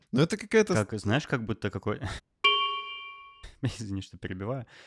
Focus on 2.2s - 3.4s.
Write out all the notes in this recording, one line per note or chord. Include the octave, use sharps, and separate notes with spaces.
C#6 D7 F7 G7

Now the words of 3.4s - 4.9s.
Извини, что перебиваю.